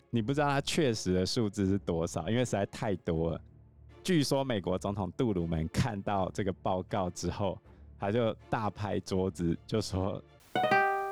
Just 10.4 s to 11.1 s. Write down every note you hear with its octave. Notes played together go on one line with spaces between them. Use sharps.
F#5
D#5
G4